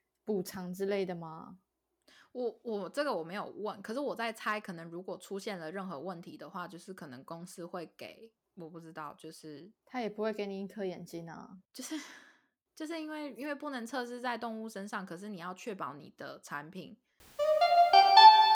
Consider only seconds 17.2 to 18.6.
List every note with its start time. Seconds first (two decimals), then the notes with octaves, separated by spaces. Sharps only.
17.39 D5
17.45 D#5
17.61 F5
17.77 F5
17.93 G5
18.17 A5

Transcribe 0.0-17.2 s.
补偿之类的吗？我我这个我没有问，可是我在猜，可能如果出现了任何问题的话，就是可能公司会给，我不知道，就是他也不会给你一颗眼睛啊，就是就是因为因为不能测试在动物身上，可是你要确保你的产品